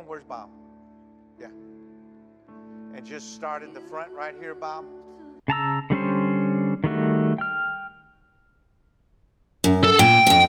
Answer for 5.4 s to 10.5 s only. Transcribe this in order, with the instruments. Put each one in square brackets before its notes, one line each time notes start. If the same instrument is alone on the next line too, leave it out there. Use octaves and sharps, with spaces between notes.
[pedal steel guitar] C#3 A5 A#5 E6
D3 G3 C#4 C5
D#3 G3 A3 F#4
G5 F6
[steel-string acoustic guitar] F#2
[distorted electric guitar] A4
[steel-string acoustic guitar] A#2 [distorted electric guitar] G5
[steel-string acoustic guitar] F2 G#2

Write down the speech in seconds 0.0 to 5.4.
Where's Bob? Yeah. And just start in the front right here, Bob.